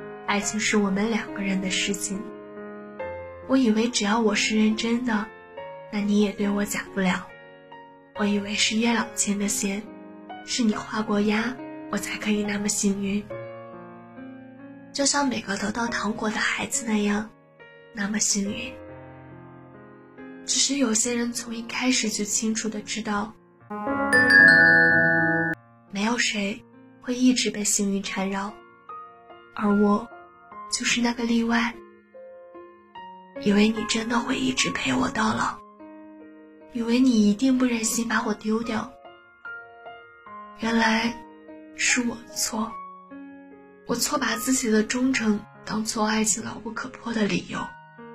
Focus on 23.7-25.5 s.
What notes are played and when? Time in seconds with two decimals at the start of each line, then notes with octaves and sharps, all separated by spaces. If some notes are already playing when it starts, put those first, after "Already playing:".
Already playing: G#3
23.87 C#4
24.13 B3 A6
24.30 G#6
24.39 E3
24.48 F#6
24.65 B3
24.91 E3
25.17 D#4